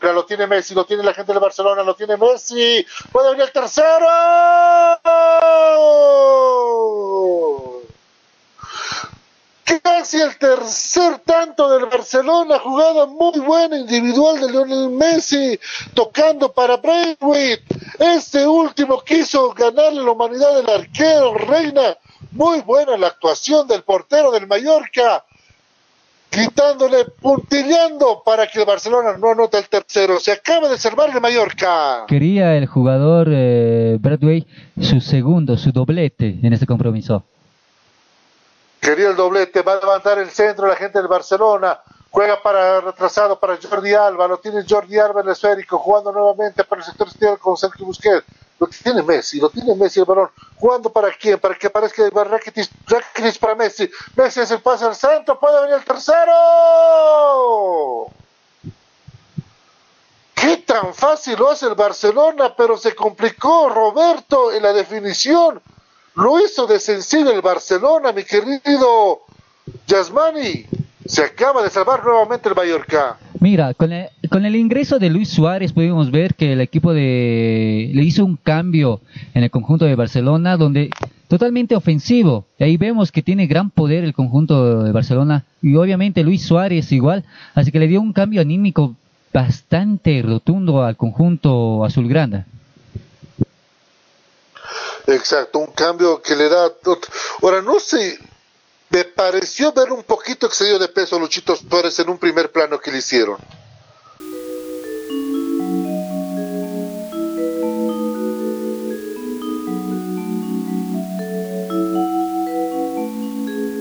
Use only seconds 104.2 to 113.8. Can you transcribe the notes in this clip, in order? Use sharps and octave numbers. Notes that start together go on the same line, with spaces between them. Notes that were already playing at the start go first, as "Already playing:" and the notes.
Already playing: D#4 F#4
B4
D#4
A4
C#4
E4
F#3
D#5
C#4
G#4
A3
D#5
E4
B4
A3
D#4
F#4
A4
D#4
G#4
B3
D#4
F#3
F#4
A3
C#4
F#3
E5
A4
C#5
E4
F#5
E4
B4
C#4
A3
C#4
G#4